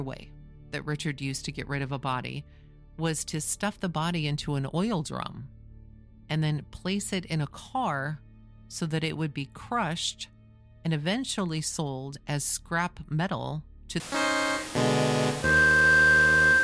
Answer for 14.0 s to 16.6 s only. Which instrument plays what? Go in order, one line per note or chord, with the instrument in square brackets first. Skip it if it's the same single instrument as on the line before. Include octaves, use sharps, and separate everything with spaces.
[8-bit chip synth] C#4 D#4 C5
B2 D3 G#3
[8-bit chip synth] D#2 [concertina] C5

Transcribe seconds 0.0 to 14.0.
way that Richard used to get rid of a body was to stuff the body into an oil drum and then place it in a car so that it would be crushed and eventually sold as scrap metal to